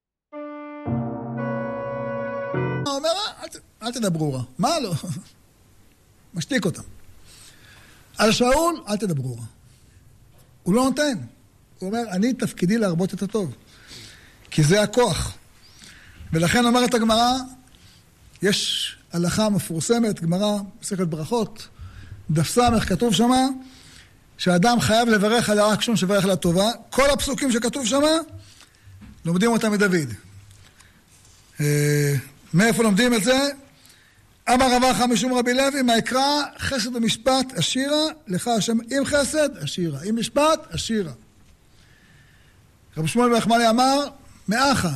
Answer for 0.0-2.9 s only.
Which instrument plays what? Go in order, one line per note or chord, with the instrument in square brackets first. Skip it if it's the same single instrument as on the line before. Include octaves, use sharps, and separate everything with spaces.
[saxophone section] D4
[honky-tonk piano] C2 A#2
[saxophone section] B4 C#5
[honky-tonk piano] F1 F#4 F#6 [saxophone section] D3 A#3 B4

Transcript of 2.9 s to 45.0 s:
הוא אומר, אל, אל תדברו רע. מה לא? משתיק אותם. על שאול, אל תדברו רע. הוא לא נותן. הוא אומר, אני תפקידי להרבות את הטוב. כי זה הכוח. ולכן אומרת הגמרא, יש הלכה מפורסמת, גמרא, מסכת ברכות, דף ס', כתוב שמה, שאדם חייב לברך על הרע כשון שברך על הטובה. כל הפסוקים שכתוב שמה, לומדים אותם מדוד. אה, מאיפה לומדים את זה? אמר רבחה משום רבי לוי, מה יקרא חסד ומשפט אשירה, לך השם עם חסד אשירה, עם משפט אשירה. רבי שמואל ברחמני אמר, מאחה,